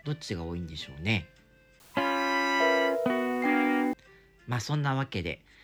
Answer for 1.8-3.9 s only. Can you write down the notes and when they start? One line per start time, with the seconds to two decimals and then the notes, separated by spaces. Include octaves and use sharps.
1.97 G3 C#4 F4 B5
2.60 A#4 B4 E5
3.06 B3 F#4
3.42 A#3 D4 G5 C7